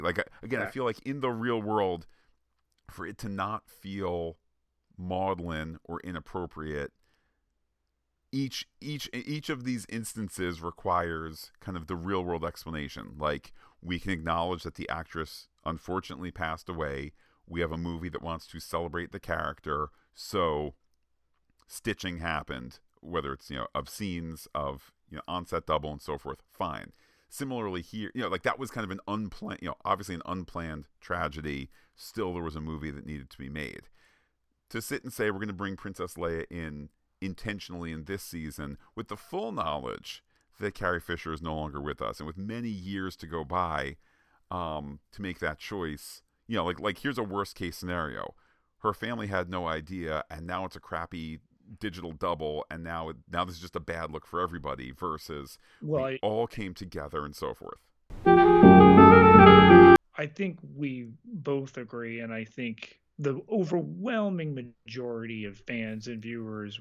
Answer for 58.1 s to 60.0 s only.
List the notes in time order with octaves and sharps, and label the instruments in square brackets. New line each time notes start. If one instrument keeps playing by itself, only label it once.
[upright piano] F3 [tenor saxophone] G4
[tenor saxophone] G4
G#4
[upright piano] F#2 [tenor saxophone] G4
[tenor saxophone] G#4
[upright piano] F#2 [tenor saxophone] A4
[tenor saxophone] A#4
A4
[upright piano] F#2 [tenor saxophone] G4
[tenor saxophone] G#4
[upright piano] F3 [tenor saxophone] G4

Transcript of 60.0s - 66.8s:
I think we both agree, and I think the overwhelming majority of fans and viewers